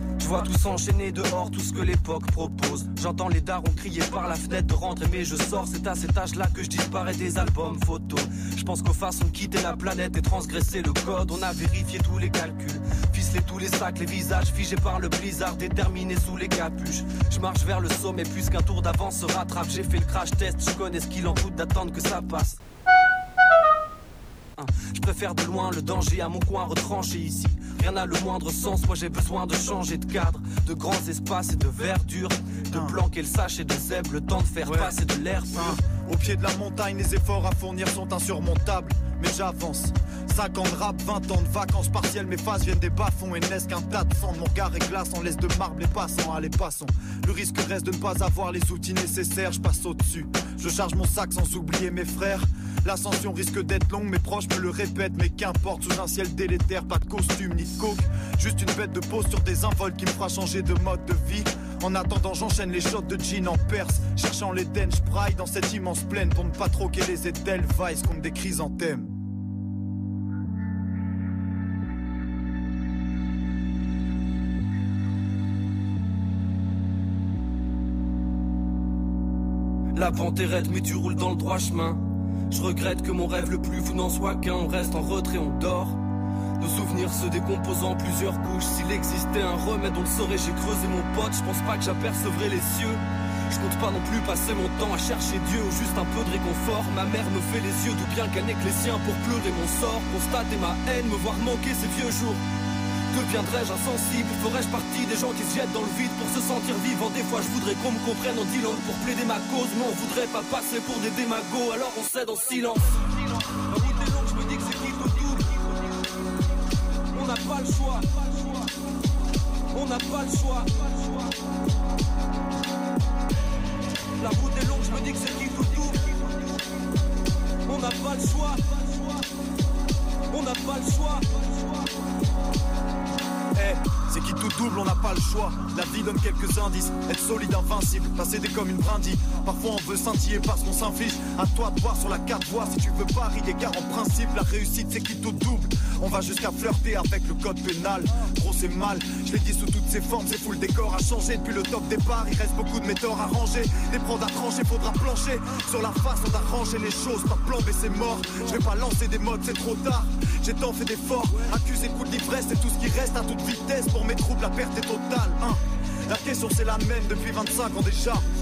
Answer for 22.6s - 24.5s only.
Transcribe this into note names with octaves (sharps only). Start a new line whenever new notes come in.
F#5
F#5
E5
D#5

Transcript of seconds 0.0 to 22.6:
Je vois tout s'enchaîner dehors, tout ce que l'époque propose. J'entends les darons crier par la fenêtre de rentrer, mais je sors. C'est à cet âge-là que je disparais des albums photos. Je pense qu'aux façons de quitter la planète et transgresser le code, on a vérifié tous les calculs. Ficelé tous les sacs, les visages figés par le blizzard, déterminés sous les capuches. Je marche vers le sommet, puisqu'un tour d'avance se rattrape. J'ai fait le crash test, je connais ce qu'il en coûte d'attendre que ça passe.